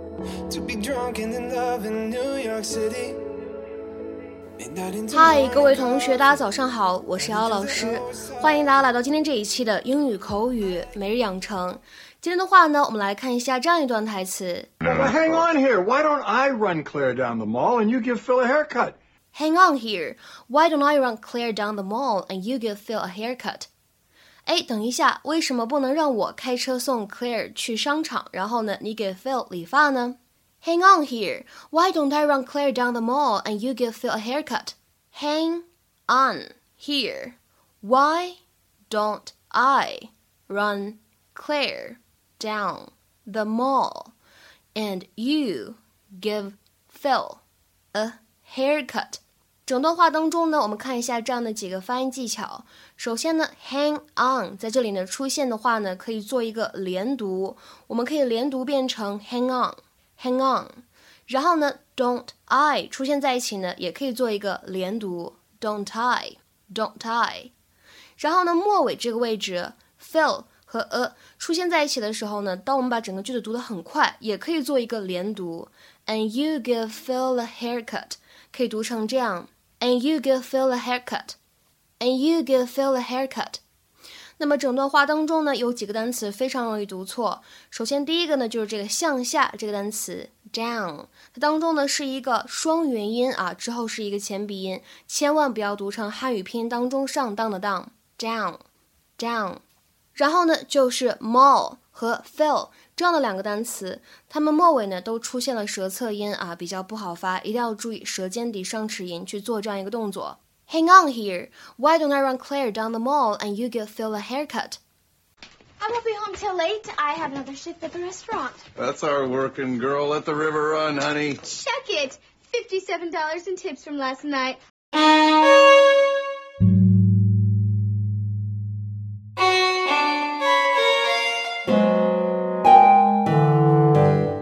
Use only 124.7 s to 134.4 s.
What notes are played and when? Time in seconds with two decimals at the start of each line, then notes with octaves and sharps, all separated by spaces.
124.94 D#4
125.43 C#5
126.60 G#2 F#3
129.37 F#4
129.87 D4
130.41 C#5 B5
130.73 A#4 C#5
131.06 F5
131.67 F#3 G#3 B3 C5
132.65 A#4 G5 G#5
133.26 D3 E3
133.95 G2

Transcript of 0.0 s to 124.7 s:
To be drunk and in love in New York City. 嗨，各位同学，大家早上好，我是姚老师，欢迎大家来到今天这一期的英语口语每日养成。今天的话呢，我们来看一下这样一段台词。Hang on here. Why don't I run Claire down the mall and you give Phil a haircut? Hang on here. Why don't I run Claire down the mall and you give Phil a haircut? 哎，等一下，为什么不能让我开车送 Claire 去商场，然后呢，你给 Phil 理发呢？Hang on here. Why don't I run Claire down the mall and you give Phil a haircut? Hang on here. Why don't I run Claire down the mall and you give Phil a haircut? 整段话当中呢，我们看一下这样的几个发音技巧。首先呢，hang on 在这里呢出现的话呢，可以做一个连读，我们可以连读变成 hang on。hang on，然后呢，don't I 出现在一起呢，也可以做一个连读，don't I，don't I。然后呢，末尾这个位置，Phil 和 a 出现在一起的时候呢，当我们把整个句子读得很快，也可以做一个连读，and you give Phil a haircut，可以读成这样，and you give Phil a haircut，and you give Phil a haircut。那么整段话当中呢，有几个单词非常容易读错。首先第一个呢，就是这个向下这个单词 down，它当中呢是一个双元音啊，之后是一个前鼻音，千万不要读成汉语拼音当中上当的当 down down。然后呢，就是 mall 和 fill 这样的两个单词，它们末尾呢都出现了舌侧音啊，比较不好发，一定要注意舌尖抵上齿龈去做这样一个动作。Hang on here. Why don't I run Claire down the mall and you give Phil a haircut? I won't be home till late. I have another shift at the restaurant. That's our working girl. Let the river run, honey. Check it. $57 in tips from last night.